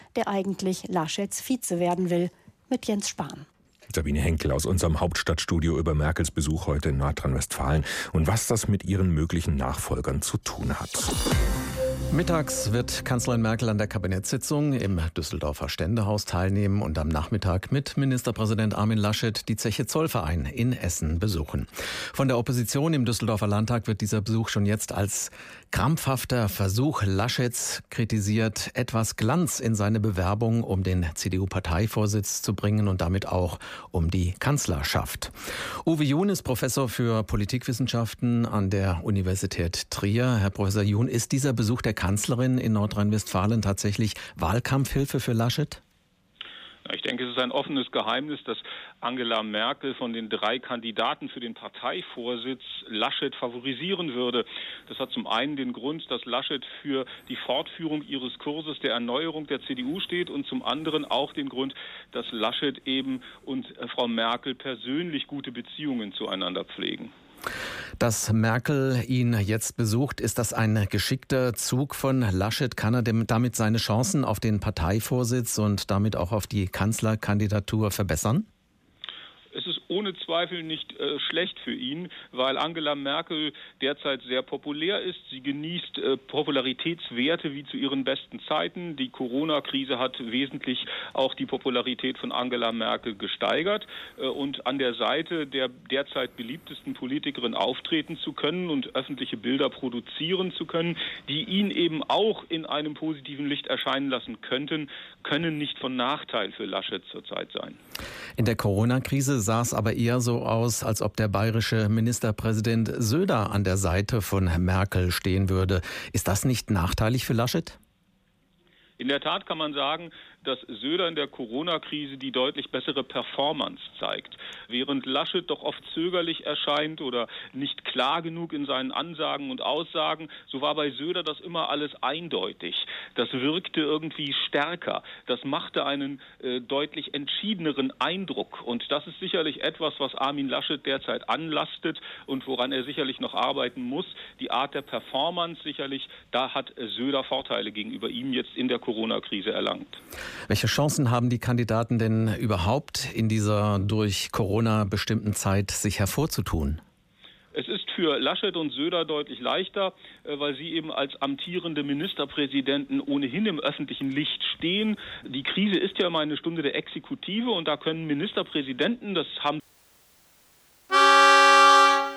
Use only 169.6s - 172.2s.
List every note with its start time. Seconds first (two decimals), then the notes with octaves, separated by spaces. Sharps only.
170.92 C#4 G4